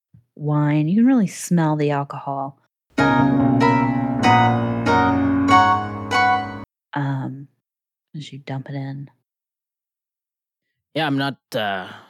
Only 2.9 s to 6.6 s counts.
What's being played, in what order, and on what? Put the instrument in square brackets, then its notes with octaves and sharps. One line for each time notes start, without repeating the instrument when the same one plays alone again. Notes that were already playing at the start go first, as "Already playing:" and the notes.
[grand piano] C#2 C#3 [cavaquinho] D#4 A#4 D#5 G#5
[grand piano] B2
C#2 C#3
A#2
B1 B2
[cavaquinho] A#4 E5 B5
[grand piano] G#2
[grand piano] A#1 A#2 [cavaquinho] B4 F#5 A#5 D#6
[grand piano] F#2 [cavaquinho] D#4 A#4 D#5 F#5
[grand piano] G#2 [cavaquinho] C#5 F#5 A#5 C#6
[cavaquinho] B4 F#5 C#6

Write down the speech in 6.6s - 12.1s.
um, as you dump it in. Yeah, I'm not uh,